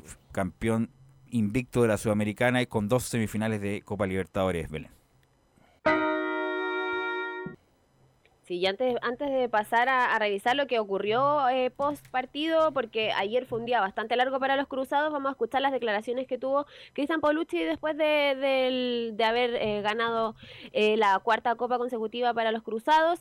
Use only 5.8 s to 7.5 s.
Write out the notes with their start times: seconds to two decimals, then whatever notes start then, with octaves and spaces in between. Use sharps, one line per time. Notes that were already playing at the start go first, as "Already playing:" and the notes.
5.86 D#4 F#4 A#4 D#5 F#6 B6